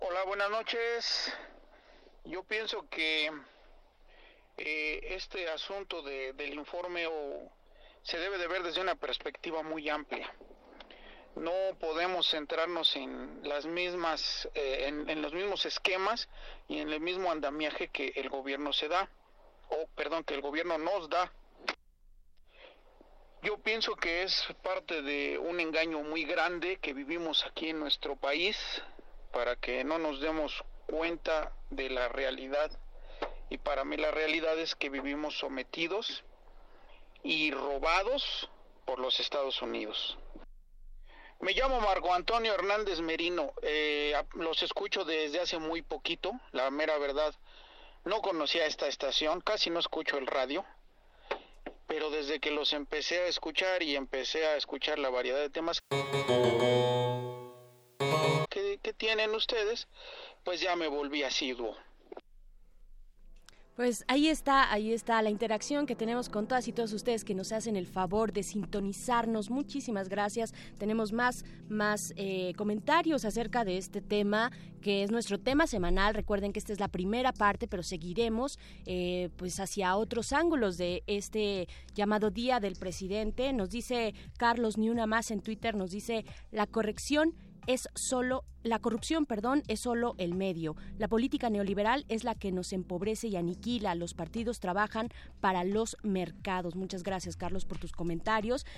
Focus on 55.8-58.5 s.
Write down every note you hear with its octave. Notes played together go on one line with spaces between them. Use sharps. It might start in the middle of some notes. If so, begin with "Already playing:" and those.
C#3
C#3
B2
A#2
B2
C#3
D#3
C#3